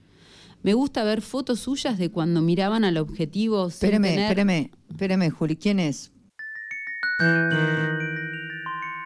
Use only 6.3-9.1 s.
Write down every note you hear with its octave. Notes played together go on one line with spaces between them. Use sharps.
A6
A#6
C#7
A#6
F#6
E3 G6
D#7
D#3 F#7
A#6
A#6
D7
A#6
F7
A6
C6
C#7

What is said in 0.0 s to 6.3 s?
Me gusta ver fotos suyas de cuando miraban al objetivo. Espéreme, tener- espéreme, espéreme, Juli, ¿quién es?